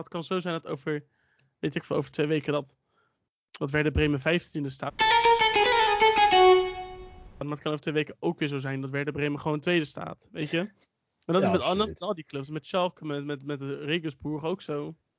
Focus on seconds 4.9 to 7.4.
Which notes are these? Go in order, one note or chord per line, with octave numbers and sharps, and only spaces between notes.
A4
A#4
A#4
A4
G#4
B4
A#4
A4
G#4
A4
G#4
F#4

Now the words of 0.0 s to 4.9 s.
Het kan zo zijn dat over, weet ik veel, over twee weken dat, dat Werder Bremen 15e staat.